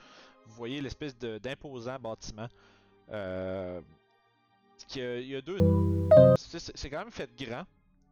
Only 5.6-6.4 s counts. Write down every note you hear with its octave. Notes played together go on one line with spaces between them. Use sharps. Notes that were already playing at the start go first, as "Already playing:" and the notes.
Already playing: F#2 E3 G3 B4
D#5
C3 F#3 C5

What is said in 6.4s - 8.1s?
C'est quand même fait grand.